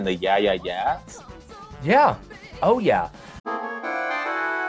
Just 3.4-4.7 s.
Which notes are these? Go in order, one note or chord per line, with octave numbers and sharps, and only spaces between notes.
A3 A#3 C4 E4 G#4 A4
A#3 C#5
D4 E4 F4 C5 F#5 G5
D5 G5 A5 C6 D#6
E4 F#4 A4 B4 F#5 G#5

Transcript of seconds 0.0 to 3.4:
the Yeah Yeah Yeahs. Yeah. Oh yeah.